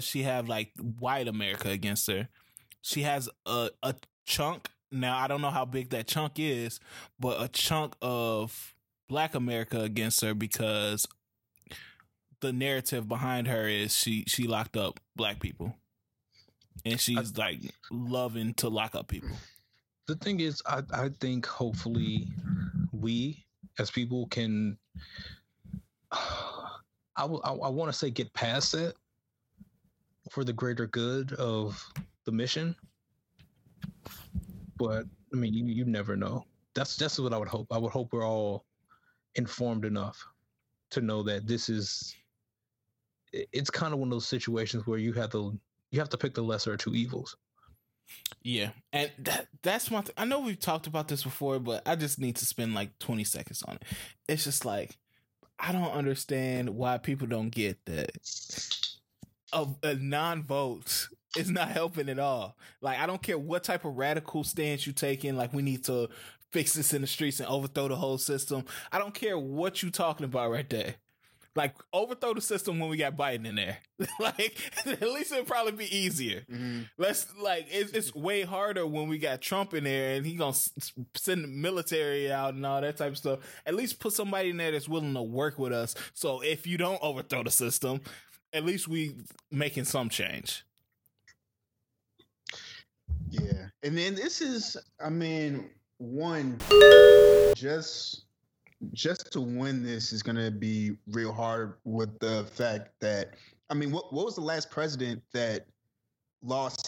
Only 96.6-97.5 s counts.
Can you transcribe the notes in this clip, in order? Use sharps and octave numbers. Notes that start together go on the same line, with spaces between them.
G#4
D5
B4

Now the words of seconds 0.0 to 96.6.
she have like white America against her, she has a a chunk. Now I don't know how big that chunk is, but a chunk of black America against her because the narrative behind her is she she locked up black people. And she's like loving to lock up people. The thing is I I think hopefully we as people can I, w- I, I want to say get past it for the greater good of the mission. But I mean, you, you never know. That's that's what I would hope. I would hope we're all informed enough to know that this is. It's kind of one of those situations where you have to you have to pick the lesser of two evils. Yeah, and that that's one. Th- I know we've talked about this before, but I just need to spend like twenty seconds on it. It's just like I don't understand why people don't get that a, a non-vote is not helping at all. Like I don't care what type of radical stance you take in. Like we need to fix this in the streets and overthrow the whole system. I don't care what you talking about right there. Like overthrow the system when we got Biden in there. like at least it'll probably be easier. Mm-hmm. Let's like it's, it's way harder when we got Trump in there and he gonna send the military out and all that type of stuff. At least put somebody in there that's willing to work with us. So if you don't overthrow the system, at least we making some change. Yeah, and then this is, I mean, one